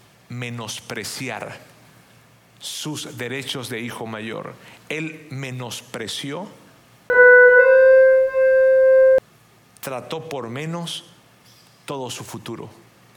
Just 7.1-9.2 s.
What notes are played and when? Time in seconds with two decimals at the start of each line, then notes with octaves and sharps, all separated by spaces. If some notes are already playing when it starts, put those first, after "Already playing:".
Already playing: B4
7.47 B4
7.58 C5
8.23 C5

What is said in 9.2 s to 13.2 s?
trató por menos todo su futuro,